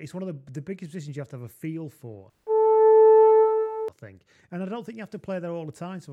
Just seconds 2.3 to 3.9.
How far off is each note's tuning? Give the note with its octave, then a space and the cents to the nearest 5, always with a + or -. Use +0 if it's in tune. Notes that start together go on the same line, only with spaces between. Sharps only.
A4 -5